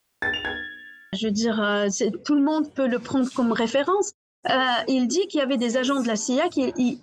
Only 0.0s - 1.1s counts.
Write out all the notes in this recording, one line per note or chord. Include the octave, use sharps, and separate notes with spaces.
A6
F7
G#6